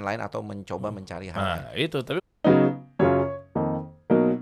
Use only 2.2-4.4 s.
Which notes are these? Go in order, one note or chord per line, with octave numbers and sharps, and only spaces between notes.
C#3 F#3 B3 D#4
F#2 C#3 F#3 C#4 F4 C#5
F2 D#3 A#3 D#4
B2 F#3 A#3 D#4 A#4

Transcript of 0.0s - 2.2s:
lain atau mencoba mencari hal lain. Nah itu, tapi